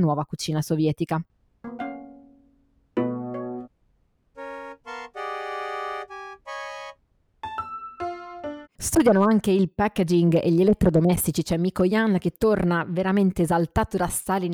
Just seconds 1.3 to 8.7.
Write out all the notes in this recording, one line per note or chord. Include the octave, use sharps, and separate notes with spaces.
A#3 B3
C#4 F5 F#5
B2 A3 F#4 B4
C#5
C#4 A#4 C#5
B3 A#4 F5 A5 C6 C#6
G4 G#4 D5 D#5 F#5
G4 G#5
C#5 D#5 G#5 B5 C#6
A5
E6
F4
D4